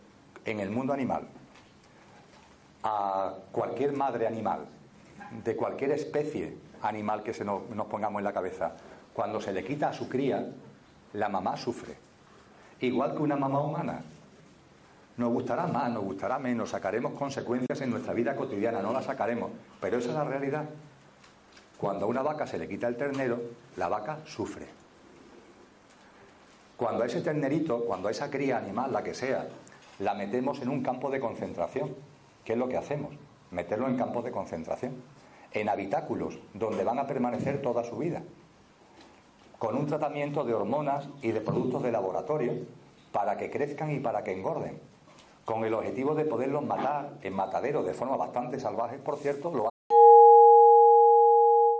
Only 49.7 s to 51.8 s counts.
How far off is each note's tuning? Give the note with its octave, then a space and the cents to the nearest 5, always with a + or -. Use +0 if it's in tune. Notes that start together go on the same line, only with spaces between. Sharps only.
A#4 +0 G#5 +0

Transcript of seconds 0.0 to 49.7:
en el mundo animal a cualquier madre animal, de cualquier especie animal que se nos, nos pongamos en la cabeza, cuando se le quita a su cría, la mamá sufre. Igual que una mamá humana. Nos gustará más, nos gustará menos, sacaremos consecuencias en nuestra vida cotidiana, no las sacaremos, pero esa es la realidad. Cuando a una vaca se le quita el ternero, la vaca sufre. Cuando a ese ternerito, cuando a esa cría animal, la que sea, la metemos en un campo de concentración, ¿qué es lo que hacemos? Meterlo en campos de concentración, en habitáculos donde van a permanecer toda su vida, con un tratamiento de hormonas y de productos de laboratorio para que crezcan y para que engorden con el objetivo de poderlos matar en matadero de forma bastante salvaje, por cierto, lo